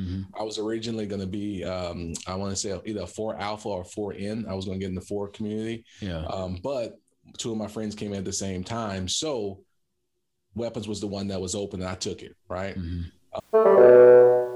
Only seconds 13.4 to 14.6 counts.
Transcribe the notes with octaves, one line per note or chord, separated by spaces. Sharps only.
A3
G3
B2